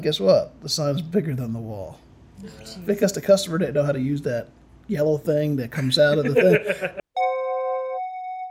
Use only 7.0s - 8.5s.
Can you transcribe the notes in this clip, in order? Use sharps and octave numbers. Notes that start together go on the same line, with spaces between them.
C5 F#5